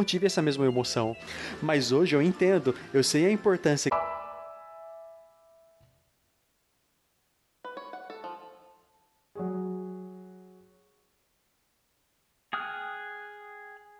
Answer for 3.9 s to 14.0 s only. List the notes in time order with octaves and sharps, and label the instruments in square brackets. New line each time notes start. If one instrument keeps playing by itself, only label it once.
[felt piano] D5 E5 G#5 B5 D6 E6
[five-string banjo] B4
C#5
F#5
A4
F3
[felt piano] F#3 F#4 G#4
[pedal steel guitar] G#4 G5 D#6 F6 F#6